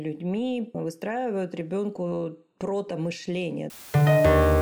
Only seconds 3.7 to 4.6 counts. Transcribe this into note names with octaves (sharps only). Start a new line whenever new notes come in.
D3
D#5
D#2